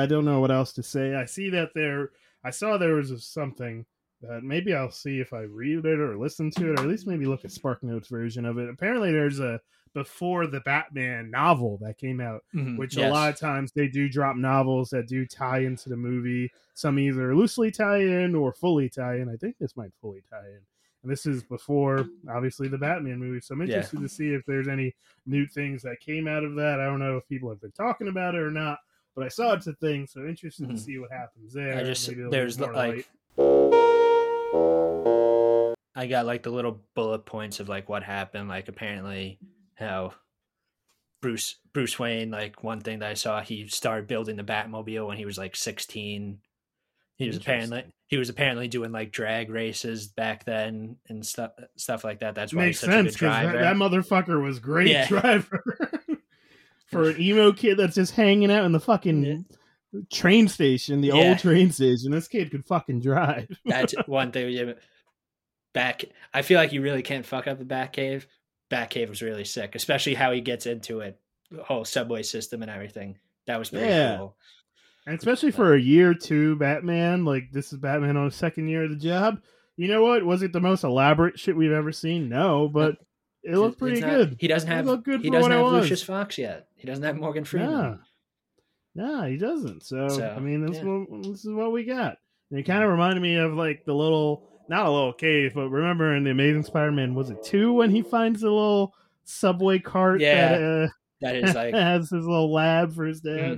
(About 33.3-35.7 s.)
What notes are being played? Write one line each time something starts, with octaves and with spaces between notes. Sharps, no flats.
C#2
A#4
E2
A#2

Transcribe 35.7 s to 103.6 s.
I got like the little bullet points of like what happened. Like apparently how Bruce Bruce Wayne, like one thing that I saw, he started building the Batmobile when he was like 16 he was apparently he was apparently doing like drag races back then and stuff stuff like that. That's why makes sense because that, that, motherfucker was great yeah. driver for an emo kid that's just hanging out in the fucking yeah. train station, the yeah. old train station. This kid could fucking drive. that's one thing. Yeah, back. I feel like you really can't fuck up the Batcave. Batcave was really sick, especially how he gets into it, the whole subway system and everything. That was pretty cool. And especially for a year two Batman, like this is Batman on his second year of the job. You know what? Was it the most elaborate shit we've ever seen? No, but it looked pretty not, good. He doesn't have look good. He doesn't have Lucius Fox yet. He doesn't have Morgan Freeman. Yeah, nah, he doesn't. So, so I mean, this, yeah. what, this is what we got. And it kind of reminded me of like the little, not a little cave, but remember in the Amazing Spider-Man, was it two when he finds the little subway cart? Yeah, that, uh, that is like has his little lab for his dad.